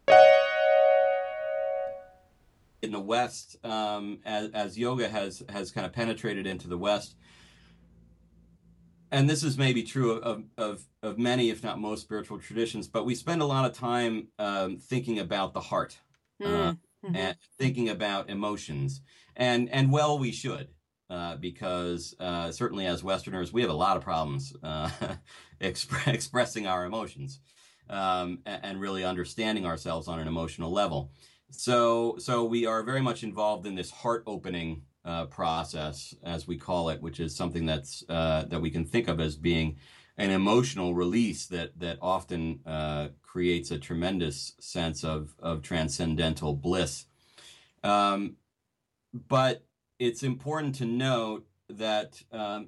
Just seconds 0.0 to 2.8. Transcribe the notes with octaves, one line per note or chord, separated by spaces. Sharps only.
C#5 D#5 F#5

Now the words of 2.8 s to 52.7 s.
in the West, um, as, as yoga has, has kind of penetrated into the West, and this is maybe true of, of, of many, if not most, spiritual traditions, but we spend a lot of time um, thinking about the heart uh, mm-hmm. and thinking about emotions. And and well, we should. Uh, because uh, certainly as Westerners, we have a lot of problems uh, exp- expressing our emotions um, and, and, really understanding ourselves on an emotional level. So, so we are very much involved in this heart opening uh, process, as we call it, which is something that's uh, that we can think of as being an emotional release that that often uh, creates a tremendous sense of of transcendental bliss. Um, but it's important to note that um,